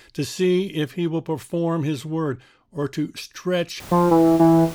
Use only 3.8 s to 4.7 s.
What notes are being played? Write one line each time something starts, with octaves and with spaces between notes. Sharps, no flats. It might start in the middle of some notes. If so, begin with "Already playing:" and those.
F3
E3
E3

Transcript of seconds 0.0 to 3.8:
to see if he will perform his word, or to stretch